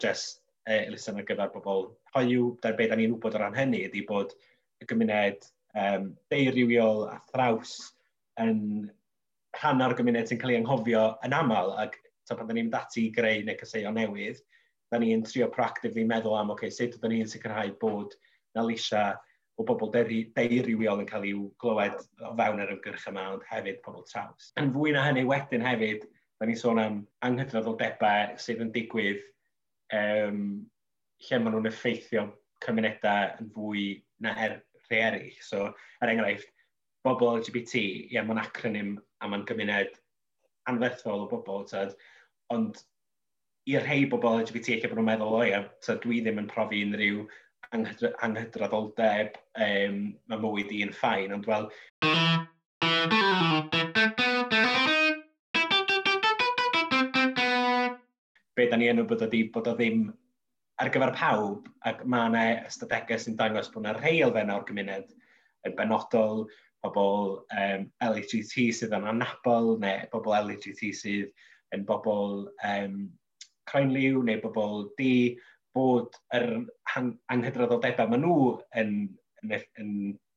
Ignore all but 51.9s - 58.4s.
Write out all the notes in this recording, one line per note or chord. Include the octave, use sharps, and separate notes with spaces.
D#3
E3
E3
A3
G3
F#3
E3
D#3
E3
A3
B3
A3
B3
C4
D#4
E4
G4
G4
G4
A4
B4
B4
E4
C4
C4
B3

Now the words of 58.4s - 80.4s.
be da ni enw bod o, di, bod o ddim ar gyfer pawb, ac mae yna ystadegau sy'n dangos bod yna rhai elfen o'r gymuned yn benodol, bobl um, LGBT sydd yn anabol, neu bobl LGBT sydd yn bobl um, croen liw neu bobl di, bod yr anghydraddoldebau maen nhw yn, yn, yn,